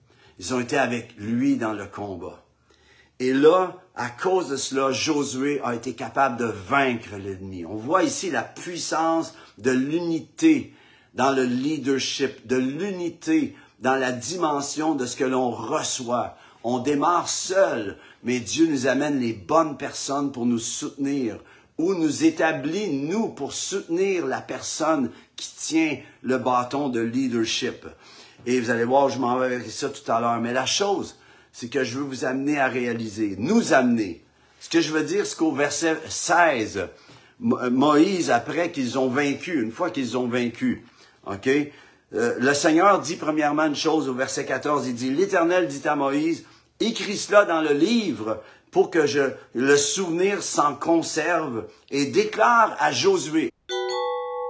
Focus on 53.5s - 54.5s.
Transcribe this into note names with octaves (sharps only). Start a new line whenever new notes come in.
F#4 B4 G5 B5
B4 G#5 A5 C#6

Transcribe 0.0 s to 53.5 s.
Ils ont été avec lui dans le combat. Et là, à cause de cela, Josué a été capable de vaincre l'ennemi. On voit ici la puissance de l'unité dans le leadership, de l'unité dans la dimension de ce que l'on reçoit. On démarre seul, mais Dieu nous amène les bonnes personnes pour nous soutenir ou nous établit, nous, pour soutenir la personne qui tient le bâton de leadership. Et vous allez voir, je m'en vais avec ça tout à l'heure. Mais la chose, c'est que je veux vous amener à réaliser, nous amener. Ce que je veux dire, c'est qu'au verset 16, euh, Moïse, après qu'ils ont vaincu, une fois qu'ils ont vaincu, OK? Euh, le Seigneur dit premièrement une chose au verset 14, il dit, l'Éternel dit à Moïse, écris cela dans le livre pour que je, le souvenir s'en conserve et déclare à Josué.